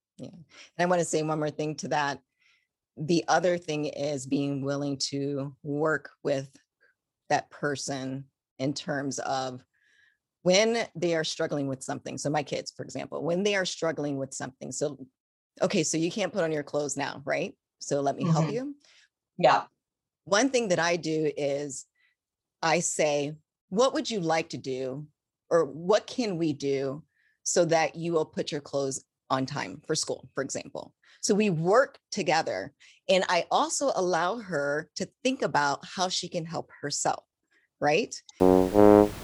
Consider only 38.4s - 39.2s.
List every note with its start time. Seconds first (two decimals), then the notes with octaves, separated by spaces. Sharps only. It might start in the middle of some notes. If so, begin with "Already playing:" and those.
Already playing: F#2
38.74 G#2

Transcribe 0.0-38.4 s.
Yeah. And I want to say one more thing to that. The other thing is being willing to work with that person in terms of when they are struggling with something. So, my kids, for example, when they are struggling with something. So, okay, so you can't put on your clothes now, right? So, let me mm-hmm. help you. Yeah. One thing that I do is I say, what would you like to do? Or what can we do so that you will put your clothes on time for school, for example. So we work together. And I also allow her to think about how she can help herself. Right?